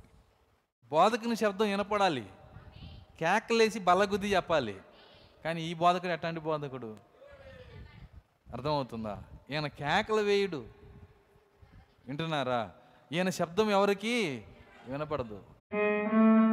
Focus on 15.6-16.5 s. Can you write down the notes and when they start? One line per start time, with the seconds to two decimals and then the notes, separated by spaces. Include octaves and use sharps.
15.73 G#3
16.08 A3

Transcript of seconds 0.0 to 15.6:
బోధకుని శబ్దం వినపడాలి. కేకలేసి బల్లగుద్ది చెప్పాలి. కానీ ఈ బోధకుడు ఎట్లాంటి బోధకుడు? అర్థమవుతుందా? ఈయన కేకలు వేయుడు. వింటున్నారా? ఈయన శబ్దం ఎవరికి వినపడదు.